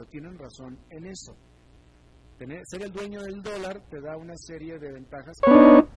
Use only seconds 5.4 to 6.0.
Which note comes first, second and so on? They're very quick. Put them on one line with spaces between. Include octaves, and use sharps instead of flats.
C#5 B3 D4 D#4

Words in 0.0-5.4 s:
tienen razón en eso. Tener, ser el dueño del dólar te da una serie de ventajas